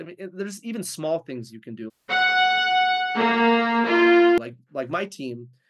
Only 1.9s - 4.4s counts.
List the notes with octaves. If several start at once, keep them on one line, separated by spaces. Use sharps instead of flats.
F#5
A#3
F4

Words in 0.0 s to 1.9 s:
I mean there's even small things you can do.